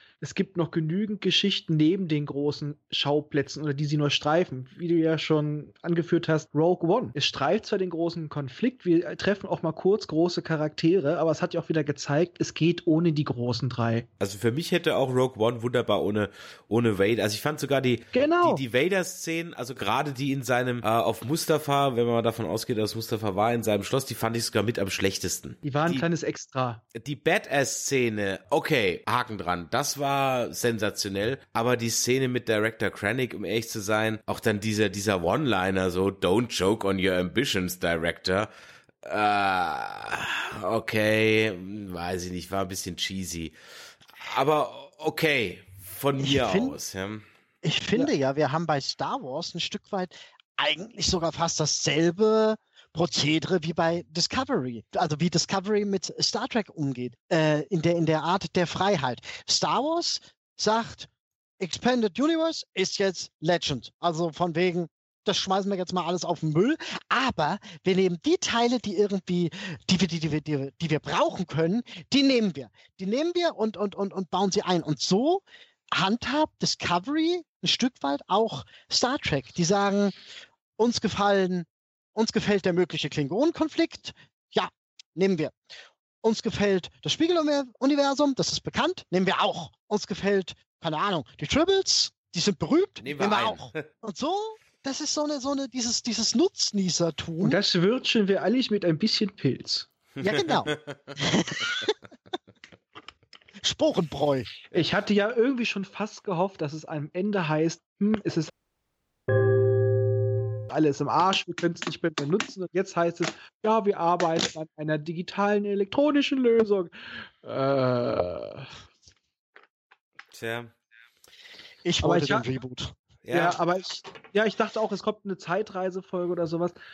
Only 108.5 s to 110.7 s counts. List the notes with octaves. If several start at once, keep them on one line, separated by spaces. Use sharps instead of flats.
A2 G4 C5 G#6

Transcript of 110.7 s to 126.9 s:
alles im Arsch, wir können es nicht mehr benutzen. Und jetzt heißt es, ja, wir arbeiten an einer digitalen elektronischen Lösung. Äh. Tja. Ich wollte ich den Reboot. Ja. ja. aber ich, ja, ich dachte auch, es kommt eine Zeitreisefolge oder sowas.